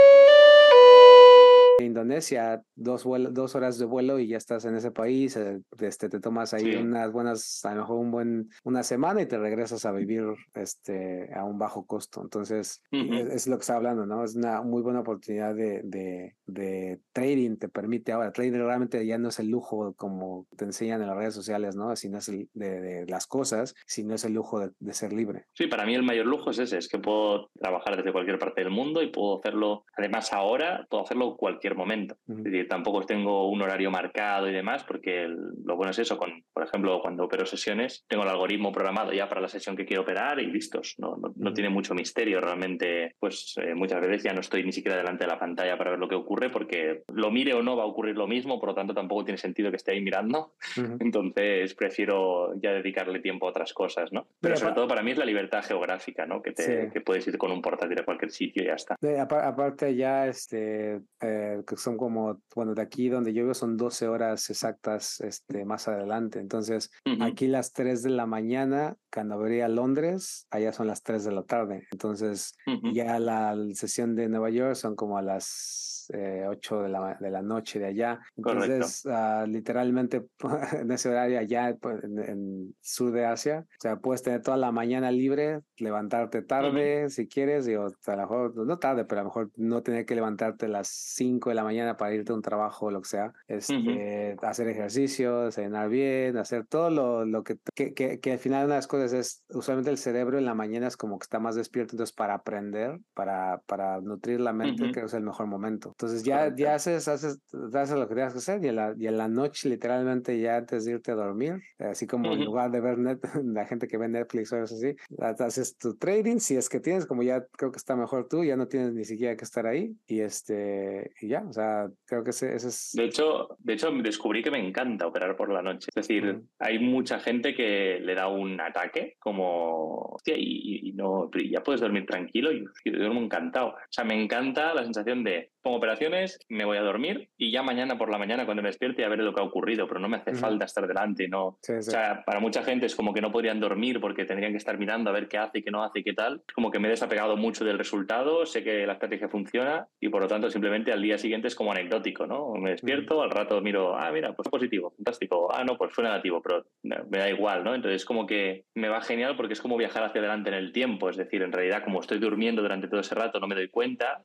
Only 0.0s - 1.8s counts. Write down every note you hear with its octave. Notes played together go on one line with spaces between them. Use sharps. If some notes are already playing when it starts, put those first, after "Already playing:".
Already playing: C#5
D5
B4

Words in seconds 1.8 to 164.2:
en Indonesia, dos, dos horas de vuelo y ya estás en ese país, eh, este, te tomas ahí unas buenas, a lo mejor un buen, una semana y te regresas a vivir este, a un bajo costo. Entonces, es, es, lo que está hablando, ¿no? Es una muy buena oportunidad de, de, de, trading, te permite ahora, trading realmente ya no es el lujo como te enseñan en las redes sociales, ¿no? Sino es el, de, de, las cosas, sino es el lujo de, de, ser libre. Sí, para mí el mayor lujo es ese, es que puedo trabajar desde cualquier parte del mundo y puedo hacerlo, además ahora, puedo hacerlo en cualquier momento. Uh -huh. Es decir, tampoco tengo un horario marcado y demás, porque el, lo bueno es eso, con, por ejemplo, cuando opero sesiones, tengo el algoritmo programado ya para la sesión que quiero operar y listos, no, no, no tiene mucho misterio realmente, pues eh, muchas veces ya no estoy ni siquiera delante de la pantalla para ver lo que ocurre porque lo mire o no va a ocurrir lo mismo, por lo tanto tampoco tiene sentido que esté ahí mirando. Uh -huh. Entonces prefiero ya dedicarle tiempo a otras cosas, ¿no? Pero, Pero sobre todo para mí es la libertad geográfica, ¿no? Que, te, sí. que puedes ir con un portátil a cualquier sitio y ya está. De, aparte ya, este, eh, que son como, bueno, de aquí donde yo vivo son 12 horas exactas este, más adelante. Entonces, uh -huh. aquí las 3 de la mañana cuando vería Londres, allá son las 3 de la tarde. Entonces, uh -huh. ya la sesión de Nueva York son como a las eh, 8 de la, de la noche de allá. Entonces, uh, literalmente en ese horario allá pues, en, en, sur de Asia, o sea, puedes tener toda la mañana libre, levantarte tarde uh -huh. si quieres, digo, a lo mejor, no tarde, pero a lo mejor no tener que levantarte a las 5 de la mañana para irte a un trabajo o lo que sea. Este, uh -huh. Hacer ejercicio, cenar bien, hacer todo lo, lo que, que, que, que al final una de las cosas sabes, es usualmente el cerebro en la mañana es como que está más despierto, entonces para aprender, para, para nutrir la mente, creo que es el mejor momento. Entonces ya, ya haces, haces, haces lo que tienes que hacer y en, la, y en la noche literalmente ya antes de irte a dormir, así como en lugar de ver net, la gente que ve Netflix o eso así, haces tu trading, si es que tienes, como ya creo que está mejor tú, ya no tienes ni siquiera que estar ahí y este, y ya, o sea, creo que ese, es... De hecho, de hecho, descubrí que me encanta operar por la noche. Es decir, hay mucha gente que le da un ataque como, hostia, y, no, ya puedes dormir tranquilo y yo duermo encantado. O sea, me encanta la sensación de pongo operaciones, me voy a dormir y ya mañana por la mañana cuando me despierte a ver lo que ha ocurrido, pero no me hace falta estar delante, no. O sea, para mucha gente es como que no podrían dormir porque tendrían que estar mirando a ver qué hace y qué no hace y qué tal. Es como que me he desapegado mucho del resultado, sé que la estrategia funciona y por lo tanto simplemente al día siguiente es como anecdótico, ¿no? Me despierto, al rato miro, ah, mira, pues positivo, fantástico, ah, no, pues fue negativo, pero me da igual, ¿no? Entonces como que me va genial porque es como viajar hacia adelante en el tiempo, es decir, en realidad como estoy durmiendo durante todo ese rato no me doy cuenta